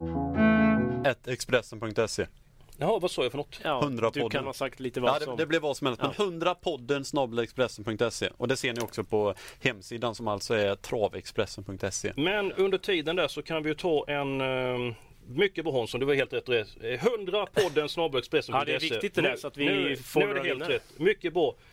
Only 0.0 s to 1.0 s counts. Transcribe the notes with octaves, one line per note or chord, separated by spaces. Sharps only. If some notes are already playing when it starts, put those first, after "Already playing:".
Already playing: E2
C#3
E2 A3
C#3
B2